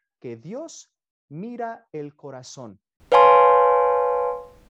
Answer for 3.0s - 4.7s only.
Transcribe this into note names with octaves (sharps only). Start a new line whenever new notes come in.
B4 C#5 F5 G#5 A5 C6